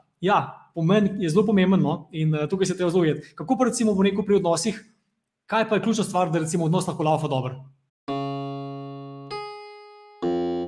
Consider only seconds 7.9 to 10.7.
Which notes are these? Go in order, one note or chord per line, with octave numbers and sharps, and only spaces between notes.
C#3
G#4
F2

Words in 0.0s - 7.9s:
ja, pomen je zelo pomemben no? in uh, tukaj se treba zelo ujeti. Kako pa recimo v neku pri odnosih, kaj pa je ključna stvar, da recimo odnos lahko laufa dobro?